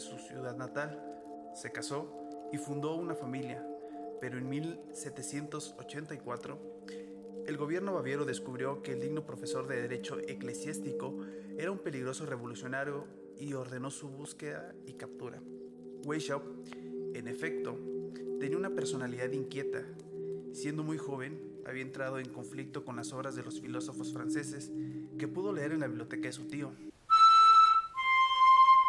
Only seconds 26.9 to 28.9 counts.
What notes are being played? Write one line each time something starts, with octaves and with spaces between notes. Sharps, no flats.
E6
C6